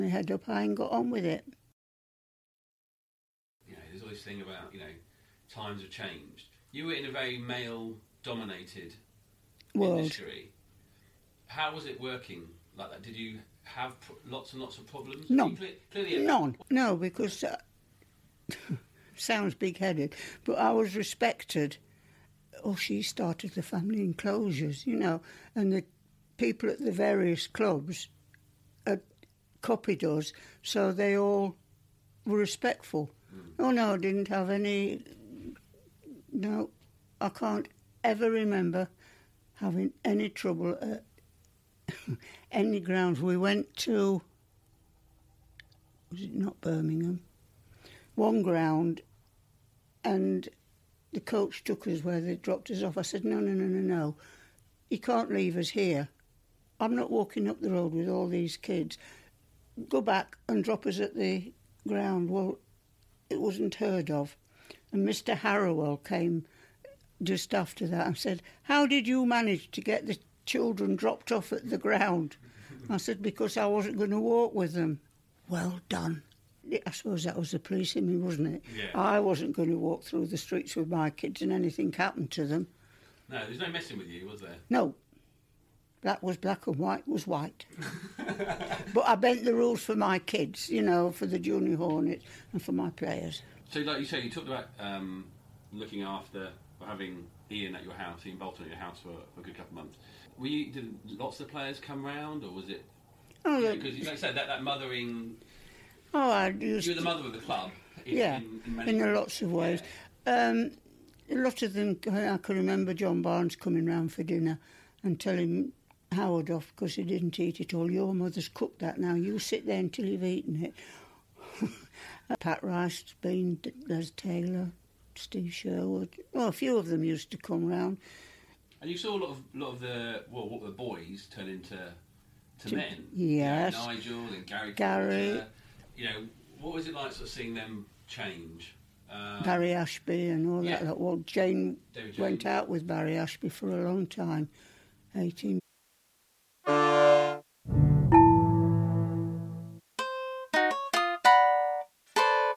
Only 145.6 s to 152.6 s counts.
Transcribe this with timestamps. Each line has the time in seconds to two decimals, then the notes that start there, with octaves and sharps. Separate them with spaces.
146.67 D3 F4 D5
147.68 F#1 B1 D3
148.12 A2 E3 E4 A5
149.99 C5
150.54 D#4 F#4
150.71 C#5
150.93 F4 D#6
151.24 D5 F#5 A#5 B5
152.16 A4 B4 C5 D5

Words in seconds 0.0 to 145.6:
my head up high and got on with it. You know, there's always this thing about, you know, times have changed. You were in a very male dominated World. industry. How was it working like that? Did you have pro- lots and lots of problems? Cle- clearly None. No, because uh, sounds big-headed, but I was respected. Oh, she started the family enclosures, you know, and the people at the various clubs had copied us, so they all were respectful. Oh no, I didn't have any. No, I can't ever remember having any trouble at any grounds. We went to was it not Birmingham? One ground, and the coach took us where they dropped us off. I said, no, no, no, no, no. You can't leave us here. I'm not walking up the road with all these kids. Go back and drop us at the ground. Well, it wasn't heard of. And Mr. Harrowell came just after that and said, How did you manage to get the children dropped off at the ground? I said, Because I wasn't going to walk with them. Well done. I suppose that was the police in me, wasn't it? Yeah. I wasn't going to walk through the streets with my kids and anything happened to them. No, there's no messing with you, was there? No. Black was black and white was white. but I bent the rules for my kids, you know, for the junior Hornets and for my players. So, like you say, you talked about um, looking after having Ian at your house, Ian Bolton at your house for, for a good couple of months. Were you, did lots of players come round, or was it? Oh, yeah. Because, like I said, that, that mothering. Oh, I used You were the mother of the club. In, yeah, in, in, many lots of ways. Um, a lot of them, I can remember John Barnes coming round for dinner and telling Howard off because he didn't eat it all. Your mother's cooked that now. You sit there until you've eaten it. Pat Rice's been Les Taylor, Steve Sherwood. Well, a few of them used to come round. And you saw a lot of lot of the well, what the boys turn into to, To- men. yes. You know, Nigel and Gary. Gary. Carter. You know, what was it like, sort of seeing them change? Um, Barry Ashby and all that. yeah. lot. Well, Jane David went out with Barry Ashby for a long time, 18